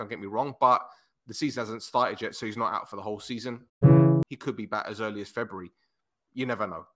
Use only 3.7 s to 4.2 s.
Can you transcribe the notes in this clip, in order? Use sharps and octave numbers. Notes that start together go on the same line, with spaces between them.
C#3 E3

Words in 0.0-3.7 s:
Don't get me wrong, but the season hasn't started yet, so he's not out for the whole season.